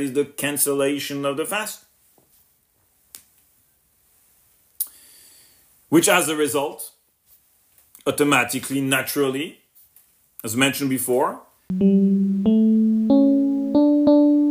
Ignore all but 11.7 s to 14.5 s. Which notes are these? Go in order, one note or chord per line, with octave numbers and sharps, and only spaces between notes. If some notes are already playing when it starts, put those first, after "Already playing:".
Already playing: F#3
G3
A3
C#4
D4
D4